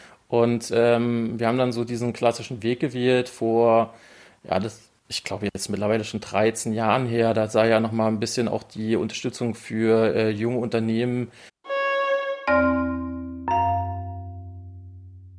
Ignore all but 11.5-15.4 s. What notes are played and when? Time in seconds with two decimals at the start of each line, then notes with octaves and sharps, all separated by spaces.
11.67 C#5
12.47 E2 C4 D5 C6 F6 A#6
13.48 F#2 F5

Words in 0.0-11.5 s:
Und ähm, wir haben dann so diesen klassischen Weg gewählt vor, ja, das, ich glaube jetzt mittlerweile schon 13 Jahren her. Da sah ja noch mal ein bisschen auch die Unterstützung für äh, junge Unternehmen